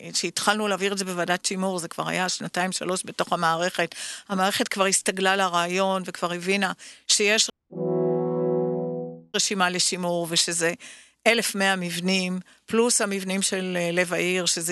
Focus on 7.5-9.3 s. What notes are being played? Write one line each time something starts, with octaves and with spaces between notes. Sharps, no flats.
E3 F#3 B3